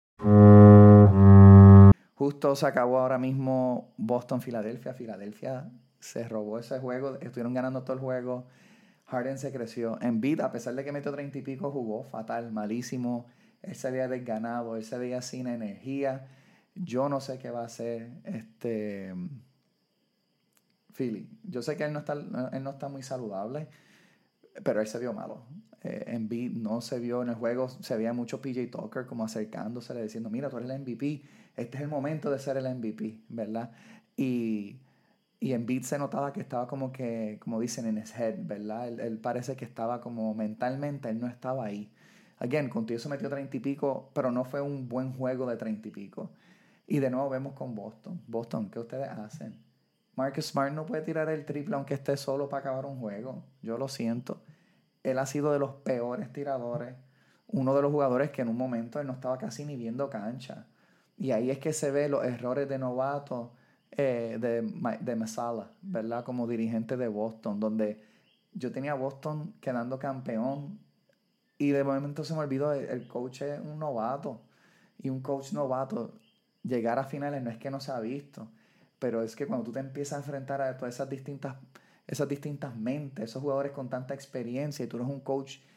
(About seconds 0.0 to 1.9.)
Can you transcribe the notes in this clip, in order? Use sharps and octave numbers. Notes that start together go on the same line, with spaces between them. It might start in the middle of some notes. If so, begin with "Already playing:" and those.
G#2
G2